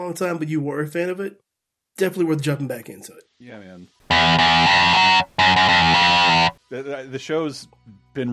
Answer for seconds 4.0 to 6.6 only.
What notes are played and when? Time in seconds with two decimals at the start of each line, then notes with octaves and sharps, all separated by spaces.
4.11 E2
4.39 E2
4.66 F2
4.93 F#2
5.39 F#2
5.56 F#2
5.69 F2
5.81 E2
5.94 F2
6.29 E2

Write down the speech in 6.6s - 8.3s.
The, the- the show's been